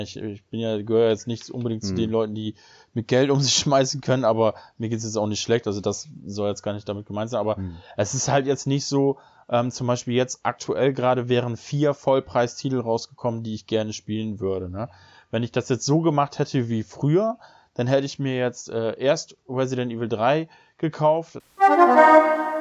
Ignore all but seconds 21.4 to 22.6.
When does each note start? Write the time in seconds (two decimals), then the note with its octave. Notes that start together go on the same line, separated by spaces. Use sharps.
21.60 G4
21.69 D4
21.77 F4
21.86 B3
21.95 D#4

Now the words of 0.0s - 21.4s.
Ich, ich bin ja, gehöre jetzt nicht unbedingt mhm. zu den Leuten, die mit Geld um sich schmeißen können, aber mir geht es jetzt auch nicht schlecht. Also das soll jetzt gar nicht damit gemeint sein. Aber mhm. es ist halt jetzt nicht so, ähm, zum Beispiel jetzt aktuell gerade wären vier Vollpreistitel rausgekommen, die ich gerne spielen würde. Ne? Wenn ich das jetzt so gemacht hätte wie früher, dann hätte ich mir jetzt äh, erst Resident Evil 3 gekauft.